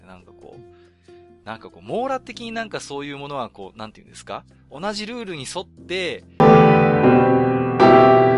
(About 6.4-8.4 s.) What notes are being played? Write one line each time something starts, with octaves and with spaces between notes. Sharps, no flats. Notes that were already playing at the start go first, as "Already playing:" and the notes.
Already playing: E2 D3 A3 G4 B4 D5
B2 G3 C4
B2 G3 C4 E4 G4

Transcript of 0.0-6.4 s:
なんかこう、なんかこう、網羅的になんかそういうものはこう、なんて言うんですか？同じルールに沿って、